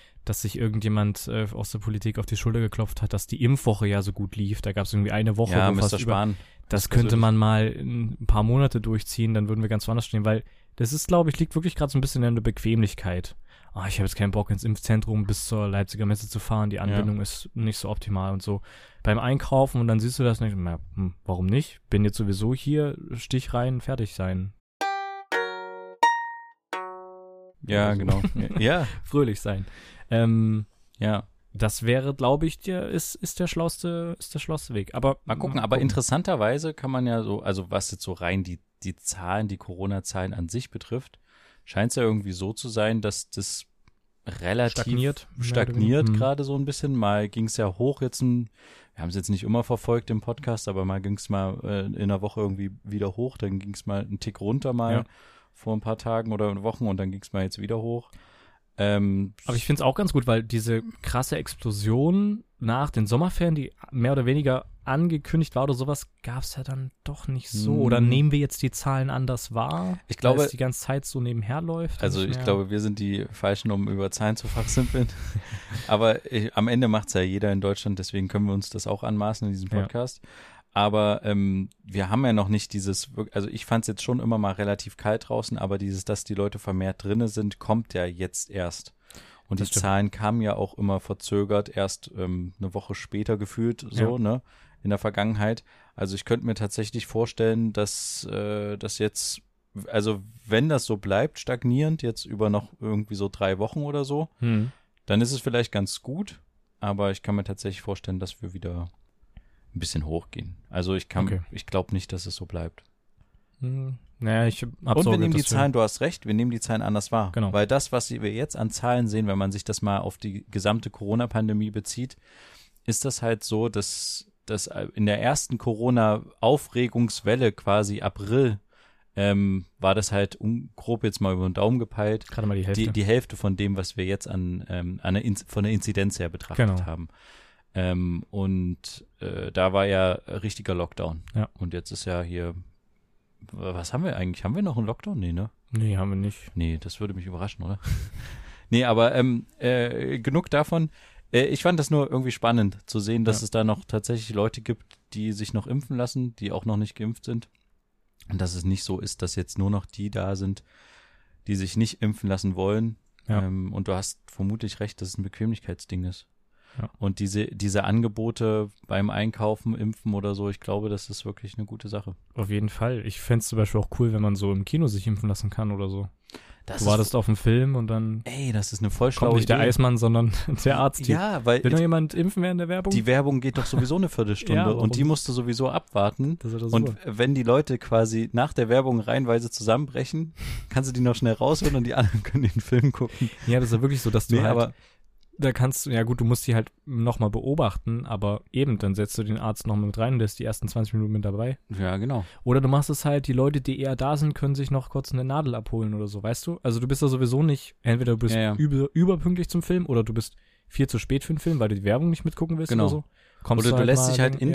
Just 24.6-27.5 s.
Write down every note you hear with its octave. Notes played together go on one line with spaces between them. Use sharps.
G4
F#3 A#4
A#5
F#3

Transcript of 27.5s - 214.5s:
Ja, Also, genau. ja, Fröhlich sein. Ähm, ja. das wäre, glaube ich, der ist ist der schlauste ist der schlauste Weg. Aber Mal gucken. Aber interessanterweise kann man ja so, also was jetzt so rein die, die Zahlen, die Corona-Zahlen an sich betrifft, scheint es ja irgendwie so zu sein, dass das relativ Stagniert, stagniert gerade so ein bisschen. Mal ging es ja hoch jetzt ein, wir haben es jetzt nicht immer verfolgt im Podcast, aber mal ging es mal äh, in der Woche irgendwie wieder hoch, dann ging es mal einen Tick runter mal Ja. vor ein paar Tagen oder Wochen und dann ging es mal jetzt wieder hoch. Ähm, Aber ich finde es auch ganz gut, weil diese krasse Explosion nach den Sommerferien, die mehr oder weniger angekündigt war oder sowas, gab es ja dann doch nicht so. Hm. Oder nehmen wir jetzt die Zahlen anders wahr? Ich glaube- weil es die ganze Zeit so nebenher läuft. Also ich glaube, wir sind die Falschen, um über Zahlen zu fachsimpeln. Aber ich, am Ende macht's ja jeder in Deutschland, deswegen können wir uns das auch anmaßen in diesem Ja. Podcast. Aber ähm, wir haben ja noch nicht dieses, also ich fand's jetzt schon immer mal relativ kalt draußen, aber dieses, dass die Leute vermehrt drinne sind, kommt ja jetzt erst. Und Das die stimmt. Zahlen kamen ja auch immer verzögert, erst ähm, eine Woche später gefühlt so, Ja. ne? In der Vergangenheit. Also ich könnte mir tatsächlich vorstellen, dass äh, das jetzt, also wenn das so bleibt, stagnierend, jetzt über noch irgendwie so drei Wochen oder so, Hm. dann ist es vielleicht ganz gut, aber ich kann mir tatsächlich vorstellen, dass wir wieder ein bisschen hochgehen. Also ich kann, Okay. ich glaube nicht, dass es so bleibt. Hm. Naja, ich hab Und Sorge, wir nehmen die Zahlen, du hast recht, wir nehmen die Zahlen anders wahr. Genau. Weil das, was wir jetzt an Zahlen sehen, wenn man sich das mal auf die gesamte Corona-Pandemie bezieht, ist das halt so, dass, dass in der ersten Corona-Aufregungswelle quasi April ähm, war das halt um, grob jetzt mal über den Daumen gepeilt, Gerade mal die Hälfte. die, die Hälfte von dem, was wir jetzt an, ähm, an der von der Inzidenz her betrachtet Genau. haben. Ähm, und äh, da war ja richtiger Lockdown. Ja. Und jetzt ist ja hier, was haben wir eigentlich? Haben wir noch einen Lockdown? Nee, ne? nee, haben wir nicht. Nee, das würde mich überraschen, oder? nee, aber ähm, äh, genug davon. Äh, ich fand das nur irgendwie spannend zu sehen, dass Ja. es da noch tatsächlich Leute gibt, die sich noch impfen lassen, die auch noch nicht geimpft sind. Und dass es nicht so ist, dass jetzt nur noch die da sind, die sich nicht impfen lassen wollen. Ja. Ähm, und du hast vermutlich recht, dass es ein Bequemlichkeitsding ist. Ja. Und diese, diese Angebote beim Einkaufen, Impfen oder so, ich glaube, das ist wirklich eine gute Sache. Auf jeden Fall. Ich fänd's zum Beispiel auch cool, wenn man so im Kino sich impfen lassen kann oder so. Das du wartest auf dem Film und dann ey, das ist eine voll schlaue kommt nicht der Idee. Eismann, sondern der Arzt. Ja, weil Will noch jemand impfen während der Werbung? die Werbung geht doch sowieso eine Viertelstunde Ja, und die musst du sowieso abwarten. das ist doch Und super. wenn die Leute quasi nach der Werbung reihenweise zusammenbrechen, kannst du die noch schnell rausholen und die anderen können den Film gucken. Ja, das ist ja wirklich so, dass du Nee, halt, aber da kannst du, ja gut, du musst die halt nochmal beobachten, aber eben, dann setzt du den Arzt nochmal mit rein und der ist die ersten 20 Minuten mit dabei. ja, genau. Oder du machst es halt, die Leute, die eher da sind, können sich noch kurz eine Nadel abholen oder so, weißt du? Also du bist da sowieso nicht, entweder du bist Ja, ja. Über, überpünktlich zum Film oder du bist viel zu spät für den Film, weil du die Werbung nicht mitgucken willst Genau. oder so. Kommst Oder du lässt mal dich halt in ja.